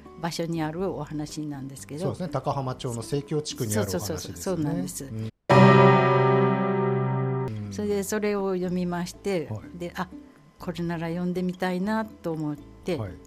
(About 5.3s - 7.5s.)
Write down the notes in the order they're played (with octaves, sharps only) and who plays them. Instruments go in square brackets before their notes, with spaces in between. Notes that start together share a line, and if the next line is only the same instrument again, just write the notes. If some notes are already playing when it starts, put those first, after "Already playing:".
[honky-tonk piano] C3 F#3 G3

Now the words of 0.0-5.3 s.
場所にあるお話なんですけど。そうですね。高浜町の盛況地区にあるお話ですね。そうそうなんです。